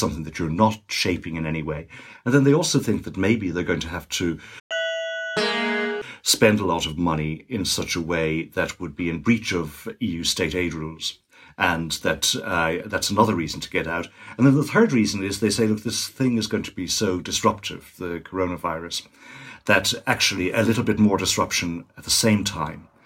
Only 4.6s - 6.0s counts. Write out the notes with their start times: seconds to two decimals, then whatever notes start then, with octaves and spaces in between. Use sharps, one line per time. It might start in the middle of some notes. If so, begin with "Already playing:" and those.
4.71 E5 F#6 F7 F#7
5.37 G#3 A#3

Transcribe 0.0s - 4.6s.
something that you're not shaping in any way. And then they also think that maybe they're going to have to